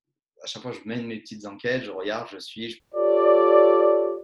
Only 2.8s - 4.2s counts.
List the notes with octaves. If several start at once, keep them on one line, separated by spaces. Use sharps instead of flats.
F4 G4 A4 C#5 D5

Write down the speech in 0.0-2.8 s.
à chaque fois, je mène mes petites enquêtes, je regarde, je suis, je